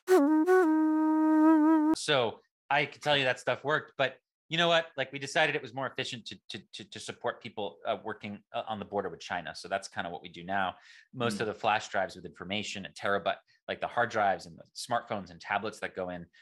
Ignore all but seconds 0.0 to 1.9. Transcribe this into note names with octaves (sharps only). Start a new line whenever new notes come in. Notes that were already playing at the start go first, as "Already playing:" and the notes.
F#4
C#4
D#4
F#4
D#4